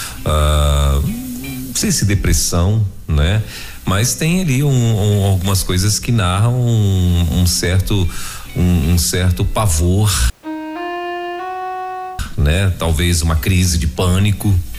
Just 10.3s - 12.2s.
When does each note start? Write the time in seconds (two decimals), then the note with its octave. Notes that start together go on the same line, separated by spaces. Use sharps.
10.44 D#4
10.76 F4
11.39 F#4